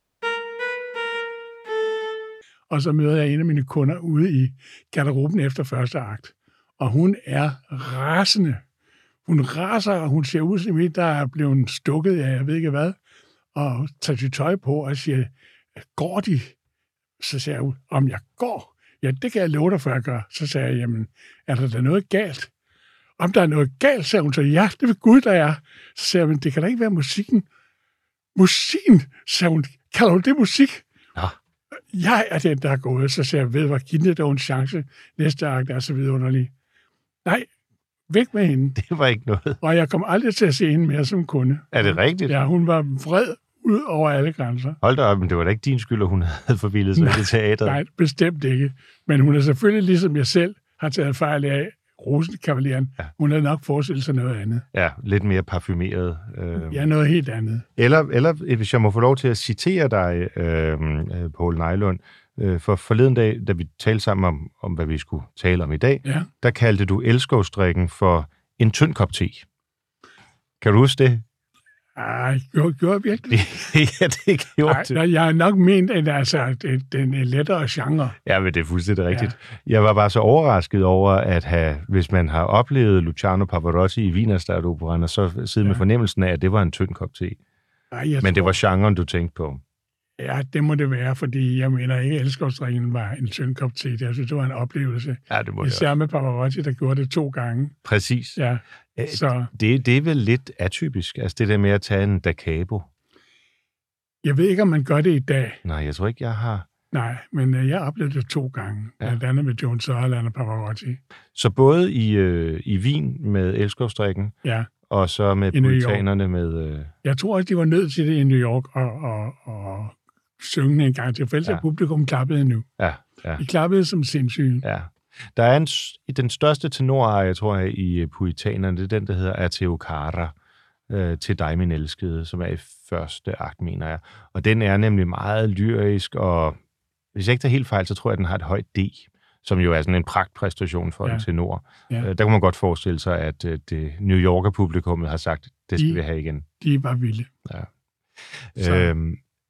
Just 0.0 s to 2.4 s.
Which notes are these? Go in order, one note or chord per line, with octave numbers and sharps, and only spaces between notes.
A#4
B4
A#4
A4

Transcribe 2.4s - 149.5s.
og så møder jeg en af mine kunder ude i garderoben efter første akt. Og hun er rasende. Hun raser, og hun ser ud som en, der er blevet stukket af, jeg ved ikke hvad, og tager sit tøj på og siger, går de? Så siger hun, om jeg går? Ja, det kan jeg love dig for, jeg gør. Så sagde jeg, jamen, er der da noget galt? Om der er noget galt, sagde hun så, ja, det vil Gud, der er. Så sagde jeg, men det kan da ikke være musikken. Musikken, sagde hun, kalder du det musik? Nå. Jeg er den, der er gået. Så sagde jeg, ved hvad, giv det dog en chance. Næste akt er så vidunderlig. Nej, væk med hende. Det var ikke noget. Og jeg kom aldrig til at se hende mere som kunde. Er det rigtigt? Ja, hun var vred ud over alle grænser. Hold da op, men det var da ikke din skyld, at hun havde forvildet sig Nej, i teateret. Nej, bestemt ikke. Men hun er selvfølgelig, ligesom jeg selv, har taget fejl af Rosenkavalieren. Ja. Hun havde nok forestillet sig noget andet. Ja, lidt mere parfumeret. Øh. Ja, noget helt andet. Eller, eller hvis jeg må få lov til at citere dig, øh, øh, Poul Nejlund, øh, for forleden dag, da vi talte sammen om, om, hvad vi skulle tale om i dag, Ja. der kaldte du elskovstrikken for en tynd kop te. Kan du huske det? Ej, gjorde, gjorde virkelig? ja, det gjorde Nej, du. nej, jeg har nok ment, at altså, det, den er lettere genre. Ja, men det er fuldstændig rigtigt. Ja. Jeg var bare så overrasket over, at have, hvis man har oplevet Luciano Pavarotti i Wienerstadt-operan, og så sidde ja. med fornemmelsen af, at det var en tynd kop te. Ej, Men det tror, var genren, du tænkte på. Ja, det må det være, fordi jeg mener ikke, at elskovsringen var en tynd kop te. Jeg synes, det var en oplevelse. Ja, det må det Især med Pavarotti, der gjorde det to gange. Præcis. Ja, så Det, det er vel lidt atypisk, altså det der med at tage en da cabo. jeg ved ikke, om man gør det i dag. Nej, jeg tror ikke, jeg har... Nej, men øh, jeg oplevede det to gange. Ja. Blandt andet med Joan Sutherland og Pavarotti. Så både i, øh, i Wien med elskovstrikken, Ja. og så med I puritanerne med... Øh, Jeg tror også, de var nødt til det i New York og, og, og synge en gang til, for ellers Ja. ja. publikum klappede nu. ja, ja, De klappede som sindssyge. ja. Der er en, den største tenorarie, tror jeg, i øh, puritanerne, det er den, der hedder Ateo Cara, øh, til dig, min elskede, som er i første akt, mener jeg. Og den er nemlig meget lyrisk, og hvis jeg ikke tager helt fejl, så tror jeg, at den har et højt D, som jo er sådan en pragtpræstation for ja. Ja. en tenor. Ja. Øh, Der kunne man godt forestille sig, at øh, det New Yorker-publikummet har sagt, det skal De- vi have igen. De var vilde. Så- Øhm,